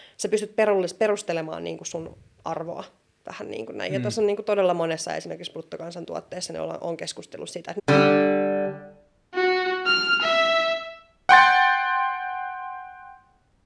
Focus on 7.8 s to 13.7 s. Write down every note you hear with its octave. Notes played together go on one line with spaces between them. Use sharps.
D3 G3
F#4
F6
E5
F#5 G5 C6 A6